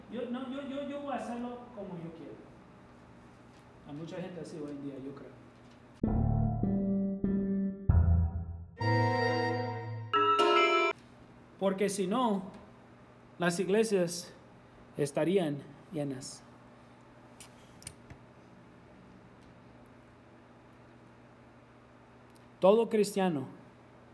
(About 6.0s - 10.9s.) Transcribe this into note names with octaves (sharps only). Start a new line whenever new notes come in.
D1 A3
G3
G3
E2
A2 B3 E4 A#4 C5 A#5
D4 G#4 E6 G#6
E4 F4 G#4 A#4
G4 C7 D7 F#7